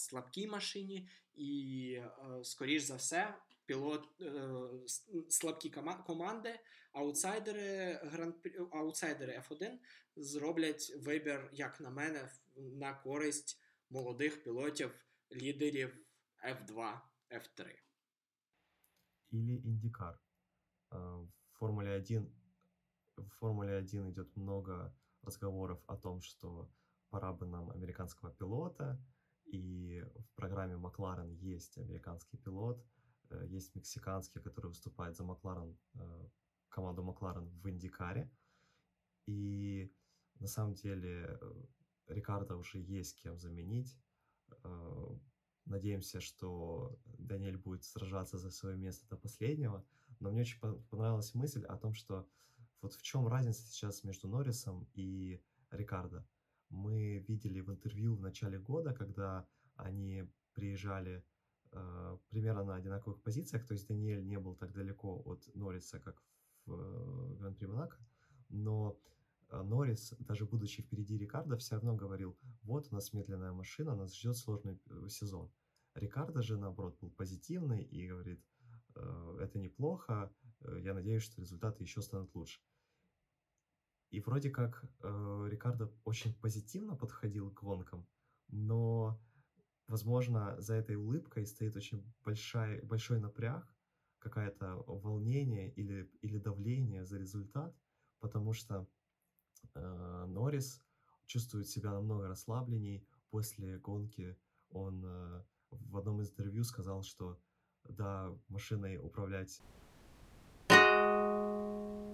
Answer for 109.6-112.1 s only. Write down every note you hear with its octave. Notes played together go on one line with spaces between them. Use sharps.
G#3 F#4 D#5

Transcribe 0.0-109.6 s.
слабкій машині, і, скоріш за все, пілот слабкі команди, аутсайдери аутсайдери F1 зроблять вибір, як на мене, на користь молодих пілотів лидеров F2, F3. Или Индикар. В Формуле 1 в Формуле 1 идет много разговоров о том, что пора бы нам американского пилота, и в программе Макларен есть американский пилот, э, есть мексиканский, который выступает за Макларен, э, команду Макларен в Индикаре. И на самом деле э, Рикардо уже есть кем заменить. Э, надеемся, что Даниэль будет сражаться за свое место до последнего. Но мне очень понравилась мысль о том, что вот в чем разница сейчас между Норрисом и Рикардо. Мы видели в интервью в начале года, когда они приезжали э, примерно на одинаковых позициях, то есть Даниэль не был так далеко от Норриса, как в э, Гран-при Монако, но Э, Норрис, даже будучи впереди Рикардо, все равно говорил, вот у нас медленная машина, нас ждет сложный э, сезон. Рикардо же, наоборот, был позитивный и говорит, «Э, это неплохо, я надеюсь, что результаты еще станут лучше. И вроде как Рикардо очень позитивно подходил к гонкам, но, возможно, за этой улыбкой стоит очень большой, большой напряг, какое-то волнение или, или давление за результат, потому что Э, Норрис чувствует себя намного расслабленней после гонки. Он э, в одном из интервью сказал, что да, машиной управлять